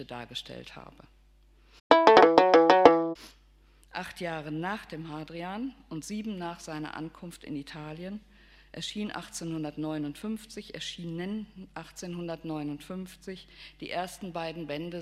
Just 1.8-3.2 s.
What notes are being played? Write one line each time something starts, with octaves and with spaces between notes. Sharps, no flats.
E4
A3
F#3
E3
F#3
E3
F#3
E3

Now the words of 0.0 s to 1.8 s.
dargestellt habe.